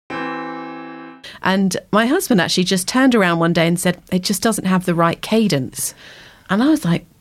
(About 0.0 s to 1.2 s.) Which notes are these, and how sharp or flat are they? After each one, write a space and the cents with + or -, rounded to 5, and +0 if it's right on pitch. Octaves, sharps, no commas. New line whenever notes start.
E3 +0 C4 +0 G4 -45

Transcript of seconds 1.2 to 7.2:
And my husband actually just turned around one day and said it just doesn't have the right cadence, and I was like.